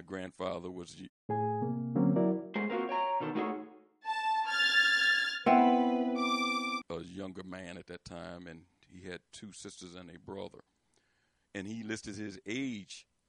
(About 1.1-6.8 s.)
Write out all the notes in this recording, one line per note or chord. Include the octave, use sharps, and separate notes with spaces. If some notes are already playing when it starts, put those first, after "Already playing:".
A2 G#4 G#5
C3 A#3
D3 F#3 A#3 C4 C#4
F#3 E4 F#4 A#4 D5
G#3 A3 G#4 C5
A#3 C4 F4 F#4
C#5 G5 A#5
B2 D#3 A4
A3 D#4 F#4 G#4 A4 C#5
A5
F6 G#6 A6
B3 C4 E4 B4
D6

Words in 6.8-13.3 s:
a younger man at that time, and he had two sisters and a brother. And he listed his age